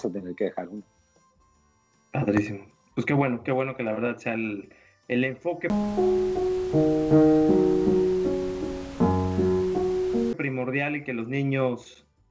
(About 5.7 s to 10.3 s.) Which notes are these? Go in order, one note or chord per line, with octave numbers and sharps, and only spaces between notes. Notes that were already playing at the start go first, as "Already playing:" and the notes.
Already playing: G#3
F#4
F#4
D#3
D#3
F#3
F#3
C#4
C#4
F#2
F#3
F#4
A#3